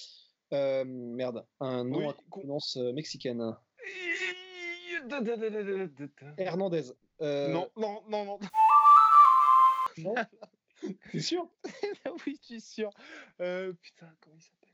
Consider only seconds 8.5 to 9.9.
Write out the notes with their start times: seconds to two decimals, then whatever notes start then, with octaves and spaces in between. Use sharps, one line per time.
8.55 A5
8.69 D6
8.83 D6
8.96 E6
9.11 D6
9.25 C6
9.39 C6